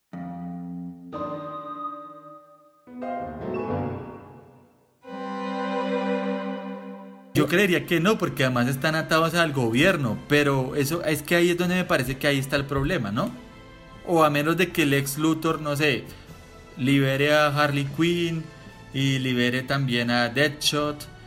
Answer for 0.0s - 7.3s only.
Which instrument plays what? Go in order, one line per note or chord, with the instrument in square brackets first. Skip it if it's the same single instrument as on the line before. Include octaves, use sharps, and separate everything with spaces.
[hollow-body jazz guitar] F2
[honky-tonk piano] D#3 D4 C6 [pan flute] D#6
[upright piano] B3
C5 D#5 F5 G5
D#2
G#2 B2 F#3 A3
B4 G#5 C#6 E7
G1 C2 D3 A#3 A#4
[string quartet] G3 C4 B4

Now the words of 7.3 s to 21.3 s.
Yo creería que no, porque además están atados al gobierno, pero eso es que ahí es donde me parece que ahí está el problema, ¿no? O a menos de que el ex Luthor, no sé, libere a Harley Quinn y libere también a Deadshot,